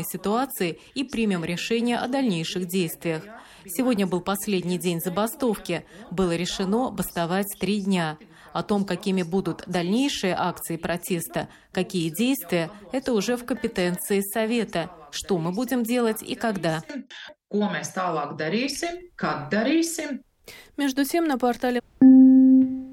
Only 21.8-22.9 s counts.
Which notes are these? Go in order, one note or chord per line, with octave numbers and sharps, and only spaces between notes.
C4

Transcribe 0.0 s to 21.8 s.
ситуации и примем решение о дальнейших действиях. Сегодня был последний день забастовки. Было решено бастовать три дня. О том, какими будут дальнейшие акции протеста, какие действия, это уже в компетенции Совета. Что мы будем делать и когда. Ko mēs tālāk darīsim, kad darīsim, между тем, на портале